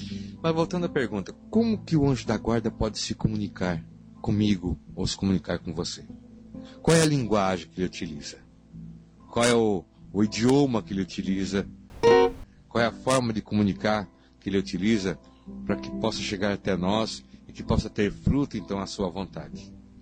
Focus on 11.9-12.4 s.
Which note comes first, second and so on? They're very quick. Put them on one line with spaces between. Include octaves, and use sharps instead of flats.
A#4 C4 F#4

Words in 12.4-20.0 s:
Qual é a forma de comunicar que ele utiliza para que possa chegar até nós e que possa ter fruto então a sua vontade?